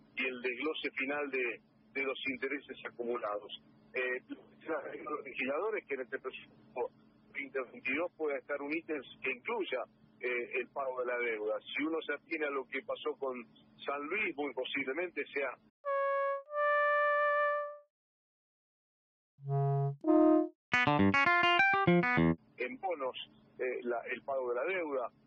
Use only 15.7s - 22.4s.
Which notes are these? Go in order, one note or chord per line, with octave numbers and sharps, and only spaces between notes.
C#5
D5
C#3
D#4 F4
B3
D3
G2
C#4
F4
F4
G5
G4
F3
B3
E2